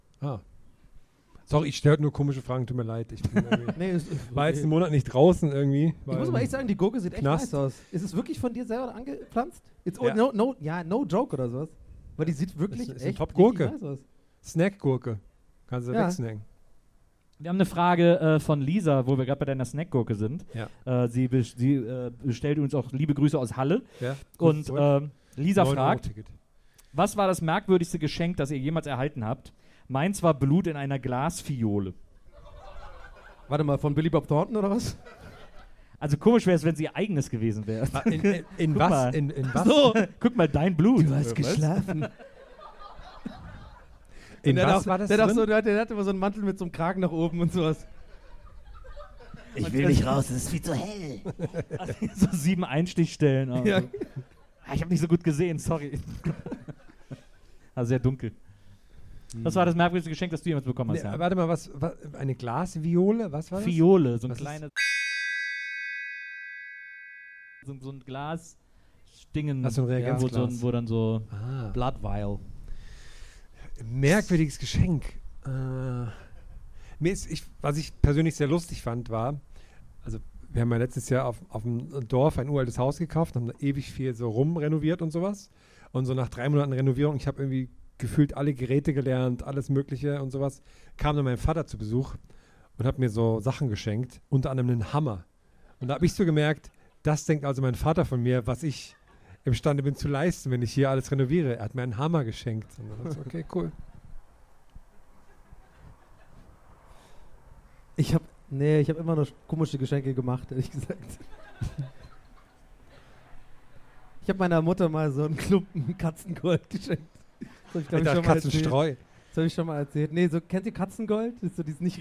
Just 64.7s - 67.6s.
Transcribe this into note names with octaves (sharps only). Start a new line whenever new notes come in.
G6 G#6 B6 C#7 D#7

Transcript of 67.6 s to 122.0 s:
so, so ein Glas. Dingen, Ach, so ein wo, so, Reagenzglas. wo dann so. Ah. Blood Vial. Merkwürdiges Geschenk. Äh, mir ist, ich, was ich persönlich sehr lustig fand, war, also wir haben ja letztes Jahr auf, auf dem Dorf ein uraltes Haus gekauft, haben da ewig viel so rumrenoviert und sowas. Und so nach drei Monaten Renovierung, ich habe irgendwie gefühlt alle Geräte gelernt, alles Mögliche und sowas, kam dann mein Vater zu Besuch und hat mir so Sachen geschenkt, unter anderem einen Hammer. Und da habe ich so gemerkt, das denkt also mein Vater von mir, was ich imstande bin zu leisten, wenn ich hier alles renoviere. Er hat mir einen Hammer geschenkt. Und dann ich, okay, cool. Ich hab, nee, ich habe immer noch komische Geschenke gemacht, ehrlich gesagt. Ich habe meiner Mutter mal so einen Klumpen Katzengold geschenkt. Das habe ich, glaub Ich ich, dachte, schon mal erzählt. Katzenstreu. Das habe ich schon mal erzählt. Nee, so, kennt ihr Katzengold? Das ist so dieses nicht